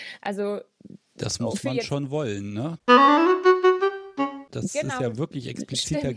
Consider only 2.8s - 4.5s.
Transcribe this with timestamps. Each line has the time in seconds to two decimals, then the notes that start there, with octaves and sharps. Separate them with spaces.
2.89 B3
2.98 C#4
3.08 D4
3.18 E4
3.26 F#4
3.45 F#4
3.64 F#4
3.82 G4
4.19 C#4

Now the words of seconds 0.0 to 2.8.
Also das muss man schon wollen, ne?